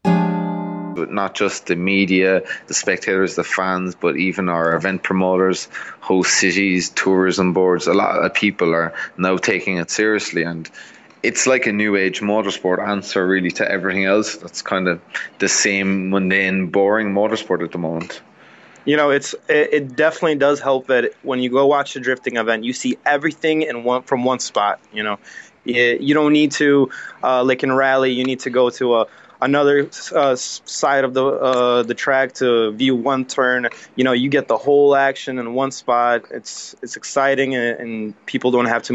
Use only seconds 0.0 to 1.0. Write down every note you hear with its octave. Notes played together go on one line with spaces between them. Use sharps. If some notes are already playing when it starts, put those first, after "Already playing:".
F3 G#3 D4 G4 C#5 G#5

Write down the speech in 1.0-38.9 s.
with not just the media, the spectators, the fans, but even our event promoters, host cities, tourism boards. A lot of people are now taking it seriously, and it's like a new age motorsport answer really to everything else. That's kind of the same mundane, boring motorsport at the moment. You know, it's it, it definitely does help that when you go watch a drifting event, you see everything in one from one spot. You know, you, you don't need to uh, like in rally, you need to go to a another uh, side of the uh, the track to view one turn. You know, you get the whole action in one spot. It's it's exciting, and, and people don't have to